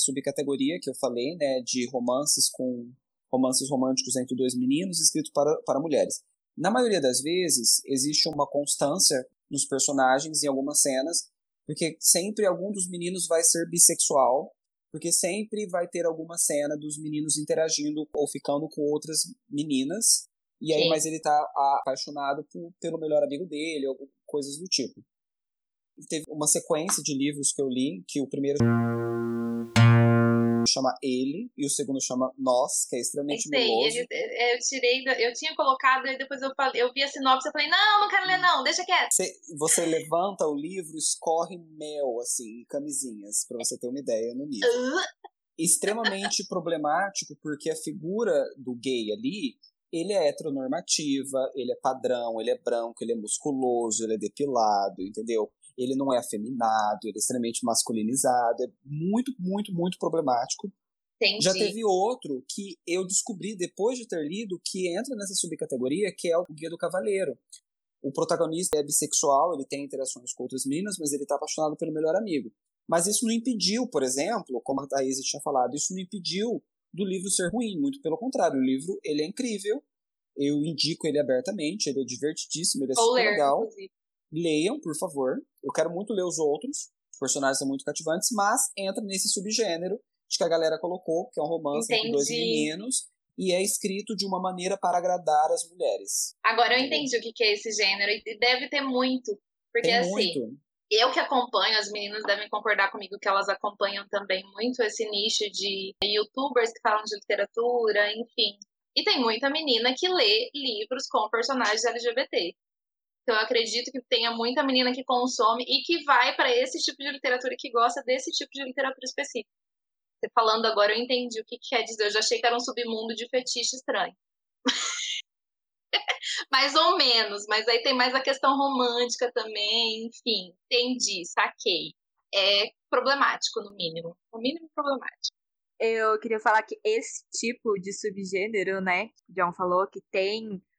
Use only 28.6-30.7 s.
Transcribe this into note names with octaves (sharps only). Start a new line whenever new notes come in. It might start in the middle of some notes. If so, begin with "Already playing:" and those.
Already playing: A#2
A#2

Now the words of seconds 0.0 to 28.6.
subcategoria que eu falei, né, de romances com romances românticos entre dois meninos escritos para, para mulheres. Na maioria das vezes, existe uma constância nos personagens em algumas cenas, porque sempre algum dos meninos vai ser bissexual, porque sempre vai ter alguma cena dos meninos interagindo ou ficando com outras meninas, e aí, Sim. mas ele tá apaixonado por, pelo melhor amigo dele, ou coisas do tipo. Teve uma sequência de livros que eu li, que o primeiro